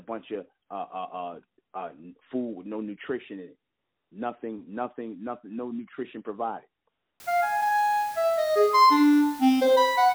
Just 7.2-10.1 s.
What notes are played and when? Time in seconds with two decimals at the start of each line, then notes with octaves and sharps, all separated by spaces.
7.27 F5
7.43 G#5
7.62 G#5
8.16 E5
8.37 D#5
8.56 G#4
8.74 C6
8.91 D4
9.41 C4
9.62 C5
9.77 B5
9.97 F#5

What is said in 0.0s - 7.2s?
bunch of uh, uh, uh, uh, food with no nutrition in it, nothing, nothing, nothing, no nutrition provided.